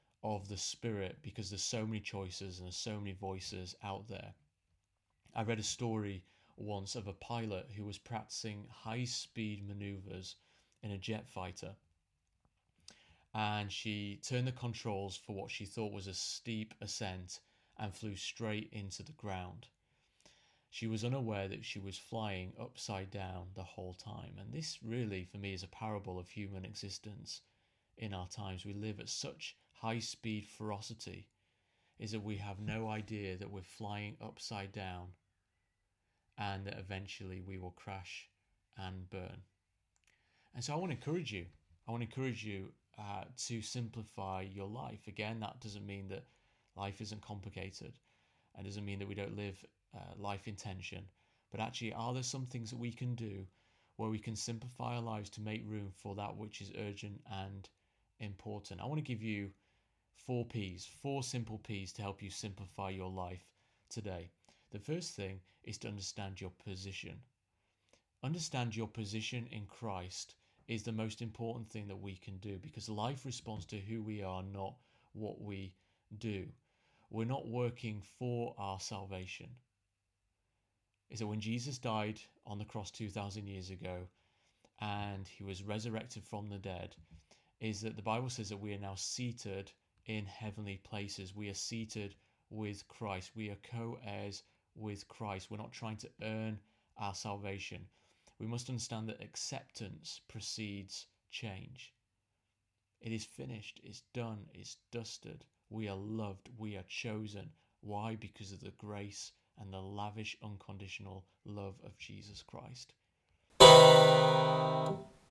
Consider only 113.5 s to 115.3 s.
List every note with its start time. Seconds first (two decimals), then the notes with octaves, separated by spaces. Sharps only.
113.61 C3 D#3 D#4 B4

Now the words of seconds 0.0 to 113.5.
of the spirit because there's so many choices and there's so many voices out there. I read a story once of a pilot who was practicing high speed maneuvers in a jet fighter. And she turned the controls for what she thought was a steep ascent and flew straight into the ground. She was unaware that she was flying upside down the whole time. And this really, for me, is a parable of human existence in our times. We live at such high speed ferocity, is that we have no idea that we're flying upside down and that eventually we will crash and burn. And so I want to encourage you. I want to encourage you uh, to simplify your life. Again, that doesn't mean that life isn't complicated. and doesn't mean that we don't live uh, life intention. But actually, are there some things that we can do where we can simplify our lives to make room for that which is urgent and important? I want to give you four P's, four simple P's to help you simplify your life today. The first thing is to understand your position. Understand your position in Christ is the most important thing that we can do because life responds to who we are, not what we do. We're not working for our salvation is that when Jesus died on the cross 2,000 years ago and he was resurrected from the dead, is that the Bible says that we are now seated in heavenly places. We are seated with Christ. We are co heirs with Christ. We're not trying to earn our salvation. We must understand that acceptance precedes change. It is finished, it's done, it's dusted. We are loved, we are chosen. Why? Because of the grace and the lavish, unconditional love of Jesus Christ.